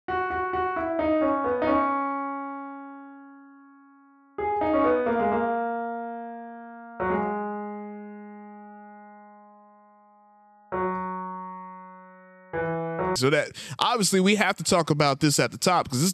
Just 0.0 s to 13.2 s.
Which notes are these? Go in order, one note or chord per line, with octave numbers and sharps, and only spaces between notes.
F#4
F#4
F#4
E4
D#4
C#4
B3
D#4
C#4
G#4
D#4
C#4
B3
A#3
G#3
A#3
F#3
G#3
F#3
E3
F#3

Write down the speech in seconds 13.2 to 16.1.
So that obviously we have to talk about this at the top because this is